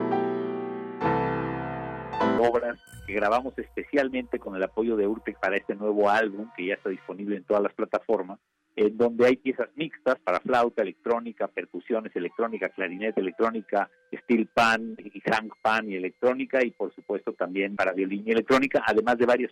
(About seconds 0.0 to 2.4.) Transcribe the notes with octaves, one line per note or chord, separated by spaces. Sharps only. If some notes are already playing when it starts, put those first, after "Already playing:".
Already playing: B2 F#3 A3 E4 G4
G4 G5
C2 C3 E3 A3 A4 A5
A5
A2 G3 C4 E4 B4 B5